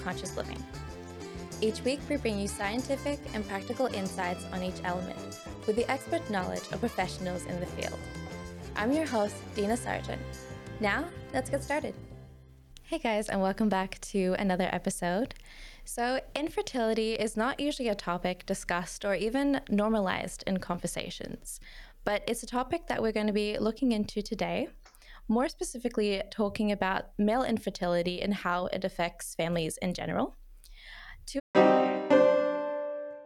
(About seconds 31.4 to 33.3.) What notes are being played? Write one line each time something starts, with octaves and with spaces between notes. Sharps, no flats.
G3 C4 D#4 F#4 G4
D4 C5